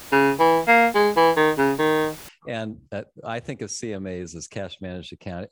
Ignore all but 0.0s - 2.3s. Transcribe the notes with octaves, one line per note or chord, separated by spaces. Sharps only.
C#3
E3
A#3
G#3
E3
D#3
C#3
D#3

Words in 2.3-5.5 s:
And uh, I think of CMAs as cash managed account.